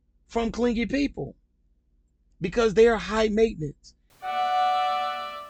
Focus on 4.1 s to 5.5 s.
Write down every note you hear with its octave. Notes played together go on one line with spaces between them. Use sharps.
D5 E5 F#5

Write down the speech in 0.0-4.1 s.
from clingy people because they are high maintenance.